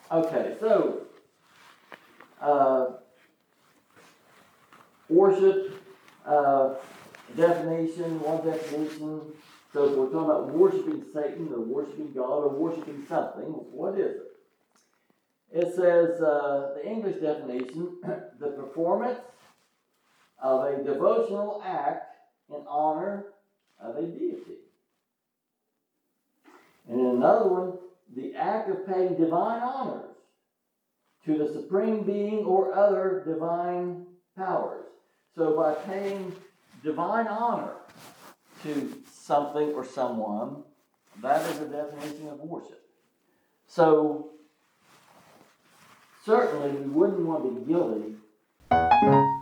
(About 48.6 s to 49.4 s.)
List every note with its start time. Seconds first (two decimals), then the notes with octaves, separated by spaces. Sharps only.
48.71 E2 F#5
48.91 G#5
49.02 C#3 G#3
49.12 A#5